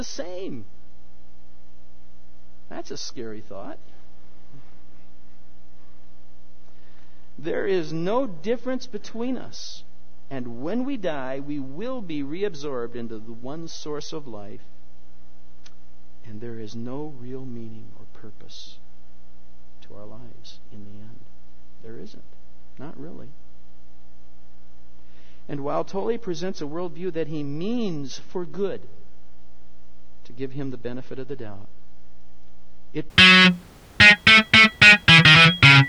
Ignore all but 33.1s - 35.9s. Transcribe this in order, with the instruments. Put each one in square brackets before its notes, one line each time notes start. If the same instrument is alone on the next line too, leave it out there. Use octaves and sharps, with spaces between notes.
[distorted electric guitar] F#3
G#3
A3
A3
G#3
E3
D#3
E3
C#3